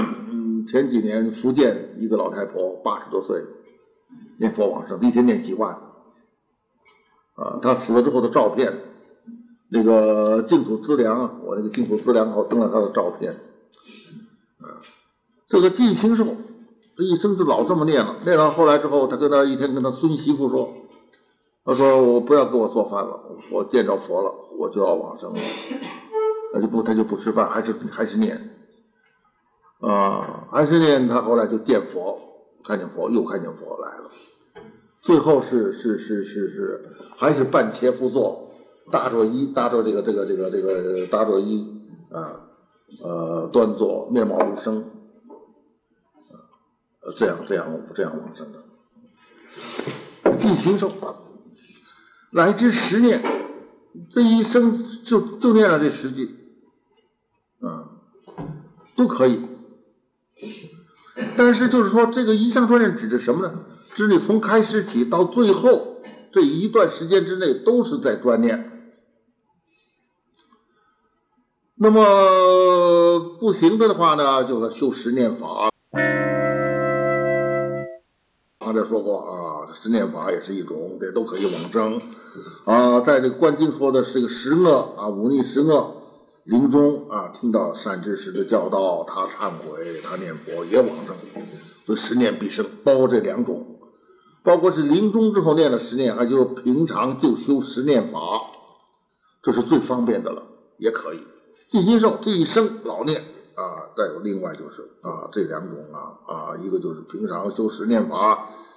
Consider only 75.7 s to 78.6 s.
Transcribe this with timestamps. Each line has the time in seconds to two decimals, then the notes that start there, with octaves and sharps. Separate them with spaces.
75.94 C#2 D4 D#4 F4 C5 E5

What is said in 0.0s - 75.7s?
前几年福建一个老太婆八十多岁念佛往生，一天念几万。啊，他死了之后的照片，那个净土资粮，我那个净土资粮号登了他的照片。啊，这个净行寿，这一生就老这么念了，念到后来之后，他跟他一天跟他孙媳妇说，他说我不要给我做饭了，我见着佛了，我就要往生了，他就不他就不吃饭，还是还是念，啊，还是念，他后来就见佛，看见佛，又看见佛来了。最后是是是是是，还是半切趺坐，搭着衣，搭着这个这个这个这个搭着衣啊，呃，端坐，面貌如生，啊，这样这样这样往生的，尽行受，来之十念，这一生就就念了这十句，啊，都可以。但是就是说，这个一向专念指的什么呢？指你从开始起到最后这一段时间之内都是在专念。那么不行的的话呢，就是修十念法。